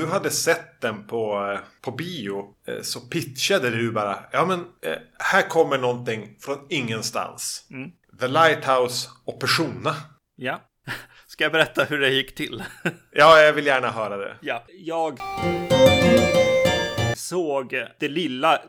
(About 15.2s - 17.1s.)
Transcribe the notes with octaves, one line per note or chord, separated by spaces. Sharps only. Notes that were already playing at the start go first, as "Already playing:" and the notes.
Already playing: G4
A#3
F3
C3 C5
D5
F3 A#3 C5
D5
A#2 C5
F3 A#3 D5
A#2 D5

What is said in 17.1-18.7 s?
såg det lilla,